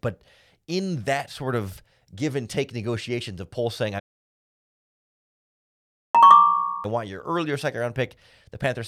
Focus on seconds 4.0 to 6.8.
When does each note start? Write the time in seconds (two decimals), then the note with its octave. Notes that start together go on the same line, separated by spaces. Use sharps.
6.15 A#5
6.23 C#6
6.31 D6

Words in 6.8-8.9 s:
want your earlier second round pick, the Panthers